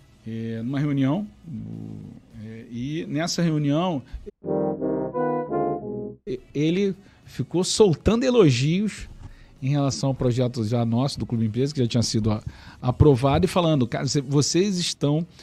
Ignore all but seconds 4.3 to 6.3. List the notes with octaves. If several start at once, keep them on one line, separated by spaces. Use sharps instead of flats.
F2 D#3 G3
C2 C3 D#3
D#3 B3 F4 B4
D#2 D3 G#3 C4 F4
C2 B2 G#3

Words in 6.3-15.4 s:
ele ficou soltando elogios em relação ao projeto já nosso do Clube Empresa, que já tinha sido aprovado, e falando, cara, cê- vocês estão,